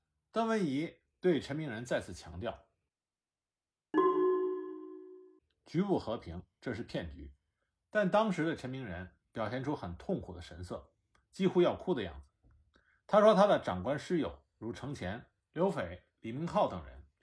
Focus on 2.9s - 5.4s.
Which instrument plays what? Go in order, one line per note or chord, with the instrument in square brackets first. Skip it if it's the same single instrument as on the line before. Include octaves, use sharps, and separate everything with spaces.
[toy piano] D#4 F#4